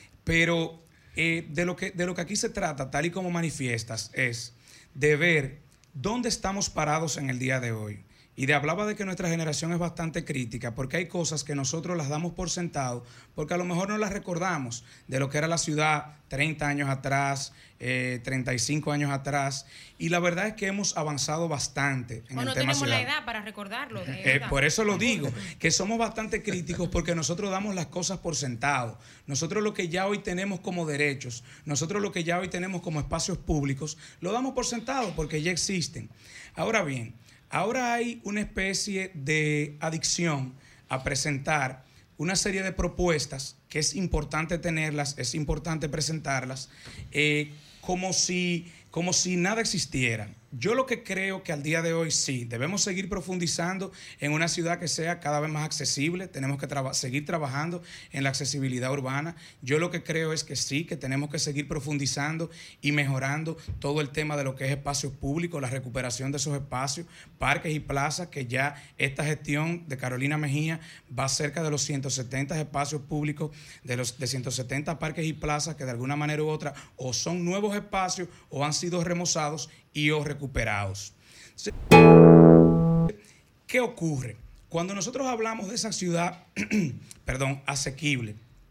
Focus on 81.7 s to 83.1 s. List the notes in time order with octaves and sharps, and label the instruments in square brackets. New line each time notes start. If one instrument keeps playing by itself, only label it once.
[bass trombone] E2 [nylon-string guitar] E3 A4 G#5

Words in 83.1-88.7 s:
¿qué ocurre? Cuando nosotros hablamos de esa ciudad, perdón, asequible,